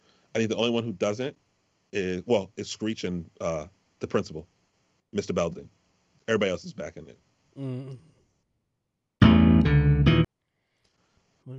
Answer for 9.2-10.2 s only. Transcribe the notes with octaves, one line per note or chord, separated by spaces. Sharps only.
A1 E2 G2 A3
C#2 D3
D#2 A#2 E3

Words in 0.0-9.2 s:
I think the only one who doesn't is well, is Screech and uh, the principal, Mr. Belding. Everybody else is back in it. Mm.